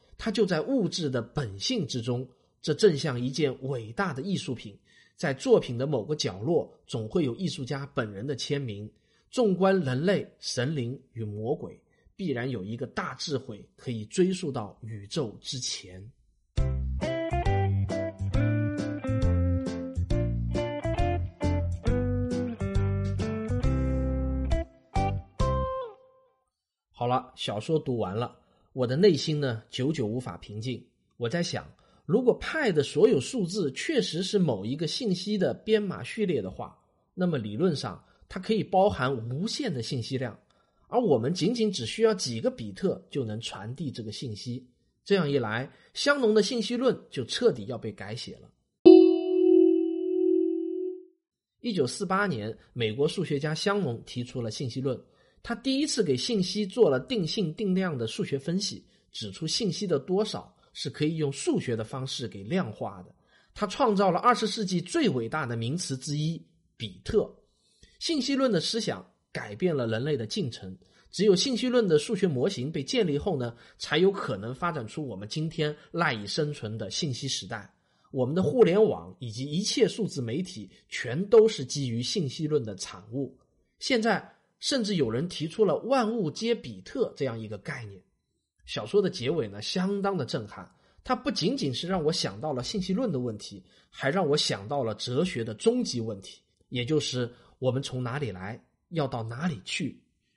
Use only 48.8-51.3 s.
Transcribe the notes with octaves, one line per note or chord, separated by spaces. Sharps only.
E4 F#4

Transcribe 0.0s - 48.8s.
它就在物质的本性之中。这正像一件伟大的艺术品，在作品的某个角落，总会有艺术家本人的签名。纵观人类、神灵与魔鬼，必然有一个大智慧可以追溯到宇宙之前。好了，小说读完了，我的内心呢，久久无法平静。我在想，如果派的所有数字确实是某一个信息的编码序列的话，那么理论上它可以包含无限的信息量，而我们仅仅只需要几个比特就能传递这个信息。这样一来，香农的信息论就彻底要被改写了。